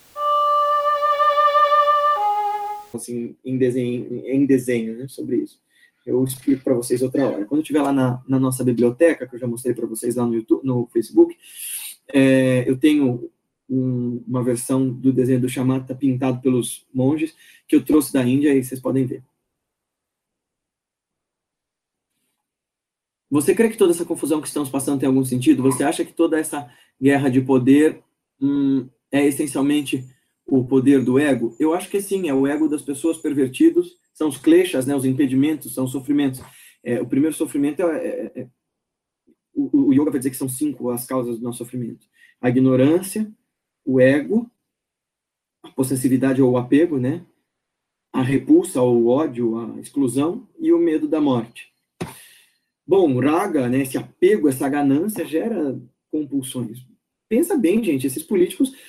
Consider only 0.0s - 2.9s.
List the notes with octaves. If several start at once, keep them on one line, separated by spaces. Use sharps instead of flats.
D5
G#4